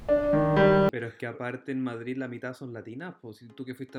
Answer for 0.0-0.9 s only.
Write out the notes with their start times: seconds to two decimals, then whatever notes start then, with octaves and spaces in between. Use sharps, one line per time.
0.09 D4
0.33 D#3
0.56 G3